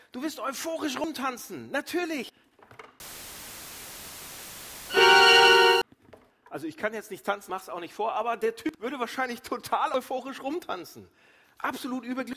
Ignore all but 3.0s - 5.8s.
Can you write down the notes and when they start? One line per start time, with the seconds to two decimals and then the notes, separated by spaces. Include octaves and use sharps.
4.93 F#4 G4 A#4 F6 F#6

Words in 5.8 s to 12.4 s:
Also ich kann jetzt nicht tanzen, mach's auch nicht vor, aber der Typ würde wahrscheinlich total euphorisch rumtanzen. Absolut überglücklich.